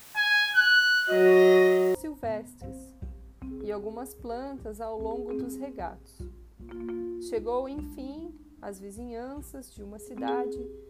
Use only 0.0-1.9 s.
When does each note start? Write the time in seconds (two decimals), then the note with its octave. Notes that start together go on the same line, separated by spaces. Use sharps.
0.16 G#5
0.55 F#6
1.10 F#3 D#5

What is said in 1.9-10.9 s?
silvestres e algumas plantas ao longo dos regatos. Chegou, enfim, às vizinhanças de uma cidade